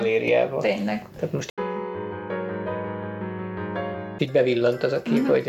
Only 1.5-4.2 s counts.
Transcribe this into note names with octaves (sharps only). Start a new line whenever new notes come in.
F#3 G#4 B4
F#3
G#2
G#2
F#3 A#4 C#5
G#2
G#2 B4 D#5
G#2
G#2
F#3
F#3
G#2
F#3 C#5 F5
G#2